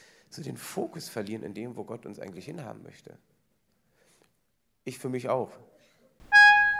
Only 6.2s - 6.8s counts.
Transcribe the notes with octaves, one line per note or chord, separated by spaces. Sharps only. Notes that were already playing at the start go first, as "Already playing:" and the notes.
G#5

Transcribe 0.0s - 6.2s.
so den Fokus verlieren in dem, wo Gott uns eigentlich hinhaben möchte. Ich für mich auch.